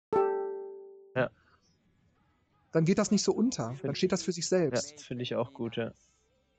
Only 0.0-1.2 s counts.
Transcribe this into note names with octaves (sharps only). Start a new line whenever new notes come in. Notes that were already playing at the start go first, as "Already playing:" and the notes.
G4 A4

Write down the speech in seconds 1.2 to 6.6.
Ja. Dann geht das nicht so unter. Dann steht das für sich Ja, selbst. das finde ich auch gut, ja.